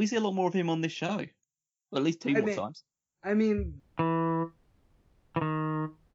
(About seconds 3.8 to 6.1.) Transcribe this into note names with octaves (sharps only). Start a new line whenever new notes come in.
E3
E3
D#3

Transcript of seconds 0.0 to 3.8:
see a lot more of him on this show, well, at least two I more mean- times. I mean,